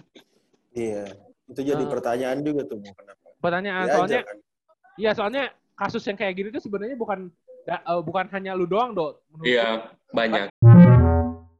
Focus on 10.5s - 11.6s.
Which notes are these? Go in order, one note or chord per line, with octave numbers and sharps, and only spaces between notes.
A#2
F3
B2
E2